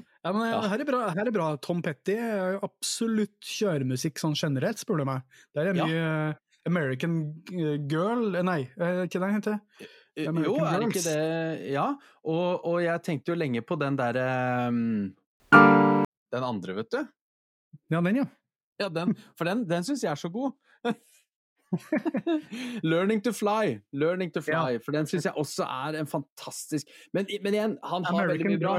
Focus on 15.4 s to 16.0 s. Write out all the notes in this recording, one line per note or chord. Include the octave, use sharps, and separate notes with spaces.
D3 G3 A#3 D6 F6